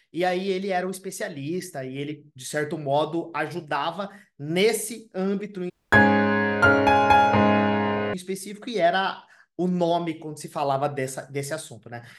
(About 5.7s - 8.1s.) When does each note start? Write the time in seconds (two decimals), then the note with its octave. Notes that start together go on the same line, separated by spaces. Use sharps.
5.92 G#2 G#3 C#4 G#6
6.62 G#2 G#3 C#4 F6
6.87 G#5
7.10 G#5
7.33 G#2 G#3 C#4